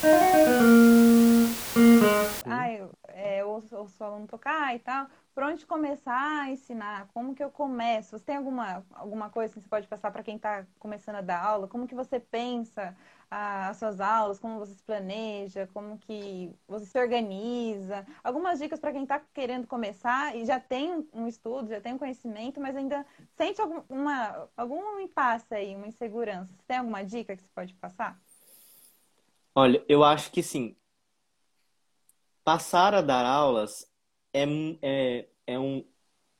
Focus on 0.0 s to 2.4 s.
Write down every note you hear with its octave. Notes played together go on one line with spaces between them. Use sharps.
D#4
F4
F#4
D#4
B3
A#3
A#3
G#3